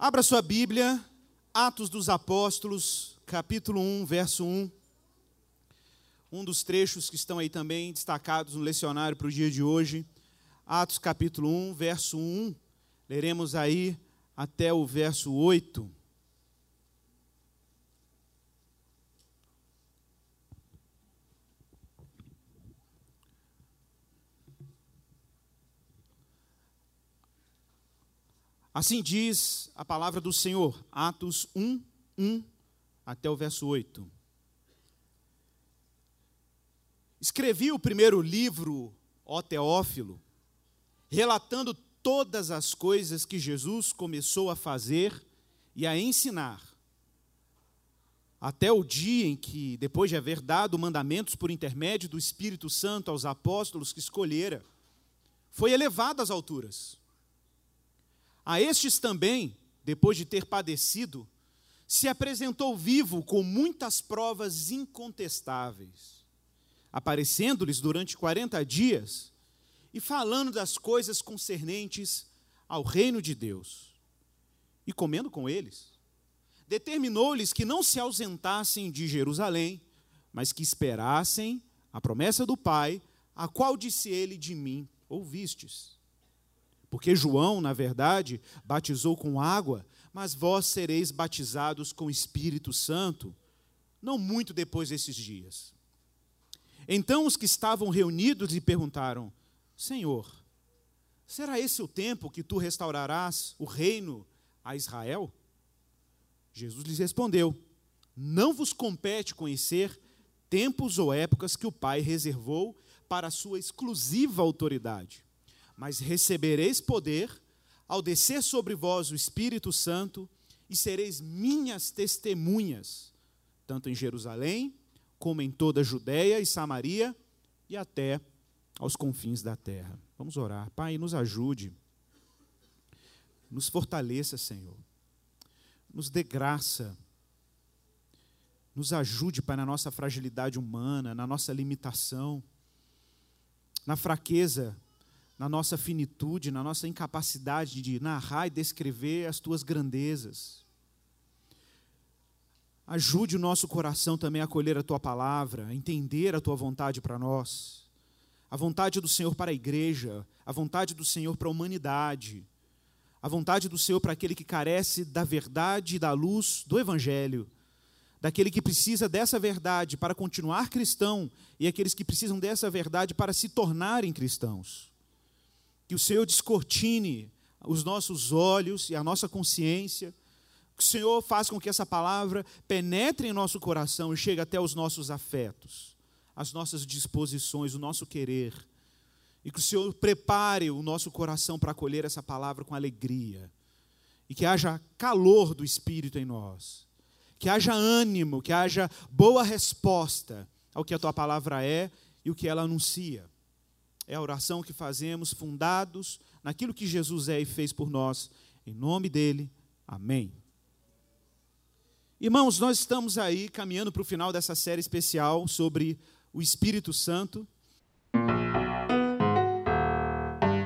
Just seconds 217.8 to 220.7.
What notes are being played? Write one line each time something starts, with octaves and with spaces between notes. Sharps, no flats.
A#2
A#1
B1
B3
G#2
F#4
D#1
G2